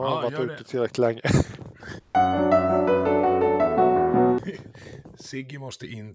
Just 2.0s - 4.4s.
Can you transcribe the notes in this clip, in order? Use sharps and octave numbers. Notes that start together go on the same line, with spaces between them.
F#2 F#5
F#3 D4
F#2 E5
F#3 D4
F#2 B4
F#3 D4 A4
F#2 F#4
F#3 D4 A4
E2 E5
B2 F#3 B3 F#4
E2
B2 F#3 B3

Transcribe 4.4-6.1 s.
Siggy måste in